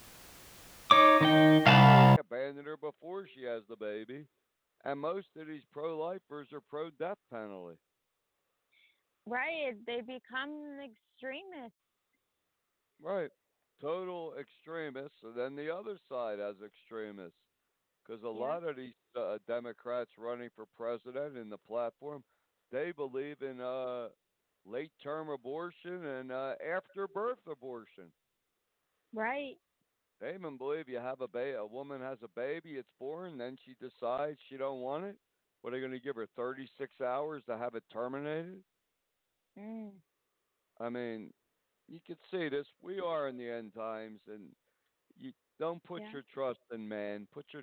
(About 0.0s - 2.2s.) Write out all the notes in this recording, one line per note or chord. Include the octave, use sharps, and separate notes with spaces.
D#4 C#5 D6
D#3 D#4 G5
C2 F5 A5 B5